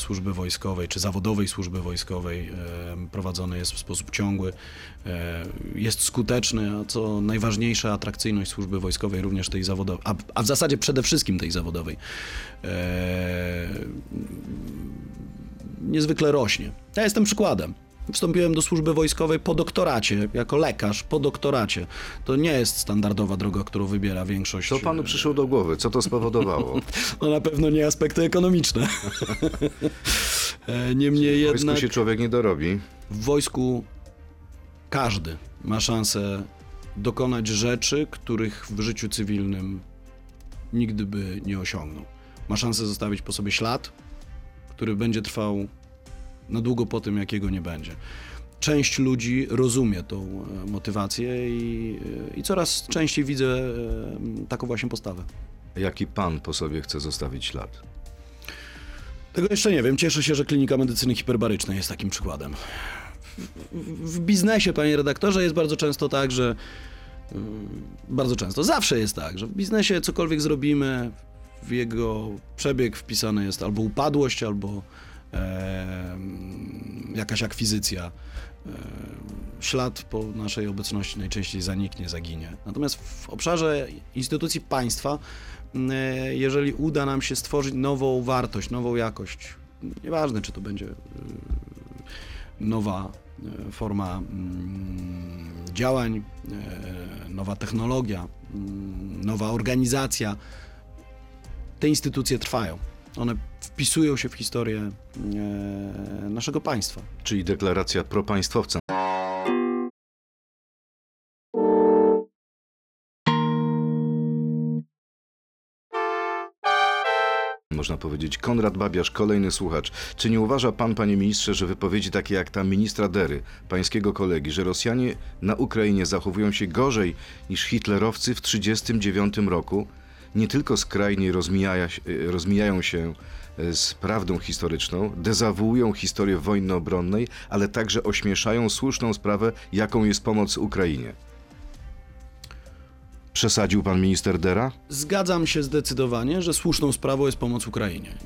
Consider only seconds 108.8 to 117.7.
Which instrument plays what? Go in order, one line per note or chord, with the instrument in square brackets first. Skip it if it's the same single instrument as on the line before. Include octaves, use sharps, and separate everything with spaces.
[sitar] F#2
[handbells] B3 F4 G4
[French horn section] G3 A#3 D#4 A4
[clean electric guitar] D#3 A#3 A#4 A#5 C6
[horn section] F4 G4 A4
G#4 D5 F#5 G5
A4 A#4 C5 E5 G5